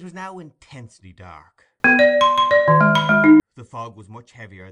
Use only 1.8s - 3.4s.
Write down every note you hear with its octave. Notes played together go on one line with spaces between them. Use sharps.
B3
D5
C6
C6
D5
D#3
G#3
B5
G#3
D#4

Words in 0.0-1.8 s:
was now intensely dark.